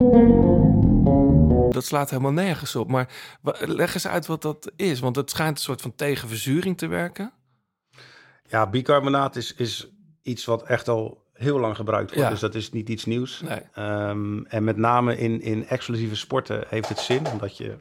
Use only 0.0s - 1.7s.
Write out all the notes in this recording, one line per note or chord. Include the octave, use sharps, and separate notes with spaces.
B3
A#3
F#1
F3
G#1
E1
C#3
D#2
B2